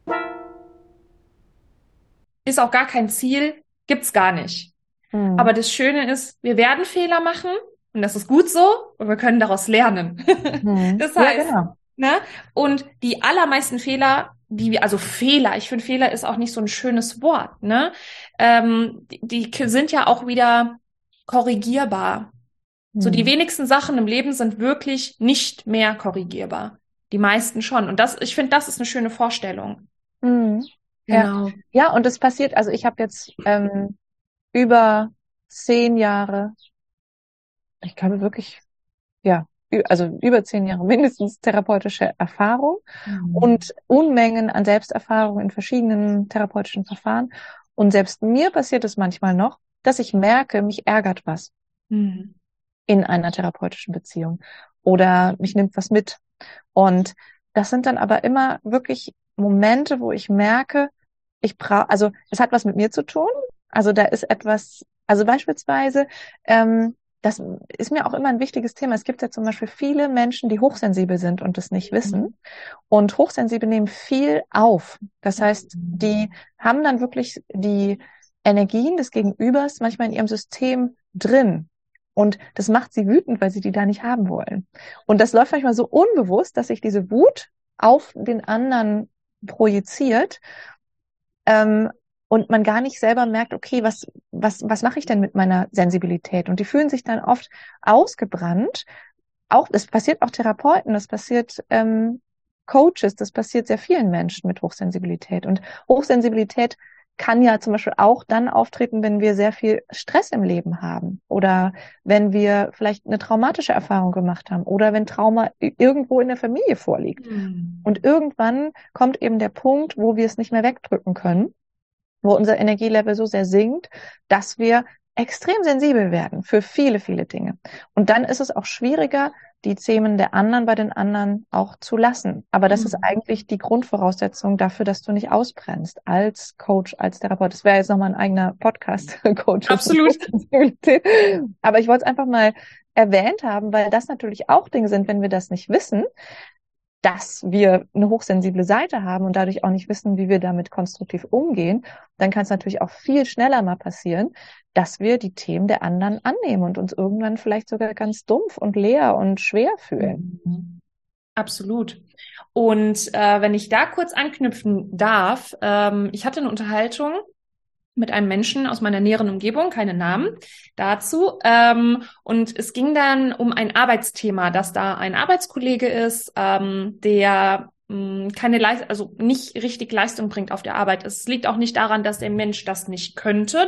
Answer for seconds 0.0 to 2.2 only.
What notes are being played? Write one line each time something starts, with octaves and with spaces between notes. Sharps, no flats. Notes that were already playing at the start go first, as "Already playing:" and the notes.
E4 F4 A#4 E5 A5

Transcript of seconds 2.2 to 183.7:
ist auch gar kein Ziel, gibt's gar nicht. Mhm. Aber das Schöne ist, wir werden Fehler machen und das ist gut so und wir können daraus lernen. Mhm. Das heißt, ja, genau. ne? Und die allermeisten Fehler die wir, also Fehler, ich finde Fehler ist auch nicht so ein schönes Wort, ne? Ähm, die, die sind ja auch wieder korrigierbar. Mhm. So die hm. wenigsten Sachen im Leben sind wirklich nicht mehr korrigierbar. Die meisten schon. Und das, ich finde, das ist eine schöne Vorstellung. Mhm. Genau. Ja. ja, und es passiert, also ich habe jetzt ähm, über zehn Jahre, ich glaube wirklich, ja, also über zehn Jahre mindestens therapeutische Erfahrung mhm. und Unmengen an Selbsterfahrung in verschiedenen therapeutischen Verfahren. Und selbst mir passiert es manchmal noch, dass ich merke, mich ärgert was mhm. in einer therapeutischen Beziehung oder mich nimmt was mit. Und das sind dann aber immer wirklich Momente, wo ich merke, ich brauche, also es hat was mit mir zu tun. Also da ist etwas, also beispielsweise, ähm, das ist mir auch immer ein wichtiges Thema. Es gibt ja zum Beispiel viele Menschen, die hochsensibel sind und das nicht wissen. Mhm. Und hochsensibel nehmen viel auf. Das heißt, die haben dann wirklich die Energien des Gegenübers manchmal in ihrem System drin. Und das macht sie wütend, weil sie die da nicht haben wollen. Und das läuft manchmal so unbewusst, dass sich diese Wut auf den anderen projiziert. Ähm, und man gar nicht selber merkt, okay, was, was, was mache ich denn mit meiner Sensibilität? Und die fühlen sich dann oft ausgebrannt. Auch, es passiert auch Therapeuten, das passiert ähm, Coaches, das passiert sehr vielen Menschen mit Hochsensibilität. Und Hochsensibilität kann ja zum Beispiel auch dann auftreten, wenn wir sehr viel Stress im Leben haben oder wenn wir vielleicht eine traumatische Erfahrung gemacht haben oder wenn Trauma irgendwo in der Familie vorliegt. Mhm. Und irgendwann kommt eben der Punkt, wo wir es nicht mehr wegdrücken können wo unser Energielevel so sehr sinkt, dass wir extrem sensibel werden für viele, viele Dinge. Und dann ist es auch schwieriger, die Themen der anderen bei den anderen auch zu lassen. Aber das mhm. ist eigentlich die Grundvoraussetzung dafür, dass du nicht ausbrennst als Coach, als Therapeut. Das wäre jetzt nochmal ein eigener Podcast, Coach. Absolut. Aber ich wollte es einfach mal erwähnt haben, weil das natürlich auch Dinge sind, wenn wir das nicht wissen, dass wir eine hochsensible Seite haben und dadurch auch nicht wissen, wie wir damit konstruktiv umgehen, dann kann es natürlich auch viel schneller mal passieren, dass wir die Themen der anderen annehmen und uns irgendwann vielleicht sogar ganz dumpf und leer und schwer fühlen. Mhm. Absolut. Und äh, wenn ich da kurz anknüpfen darf, ähm, ich hatte eine Unterhaltung mit einem Menschen aus meiner näheren Umgebung, keine Namen dazu. Ähm, und es ging dann um ein Arbeitsthema, dass da ein Arbeitskollege ist, ähm, der mh, hm, keine Leistung, also nicht richtig Leistung bringt auf der Arbeit. Es liegt auch nicht daran, dass der Mensch das nicht könnte.